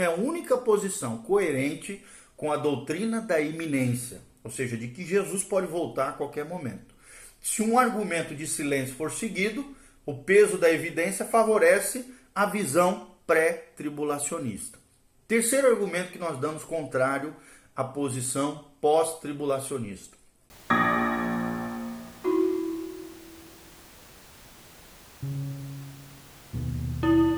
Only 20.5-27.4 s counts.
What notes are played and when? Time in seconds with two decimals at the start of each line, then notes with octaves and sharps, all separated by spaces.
20.70 A#1 D6 D#6 G#6 A#6
22.24 D#4 E4 F#4
25.22 C#3
26.53 G#1 D#2 B2
27.03 E4